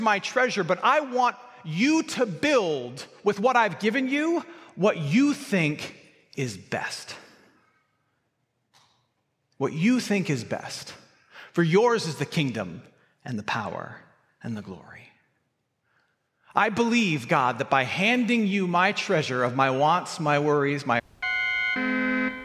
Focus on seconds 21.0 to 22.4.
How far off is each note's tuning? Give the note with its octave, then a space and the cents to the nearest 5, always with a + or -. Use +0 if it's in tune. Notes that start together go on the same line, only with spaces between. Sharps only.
F#5 -10 C6 +0
G#3 +35 C4 -35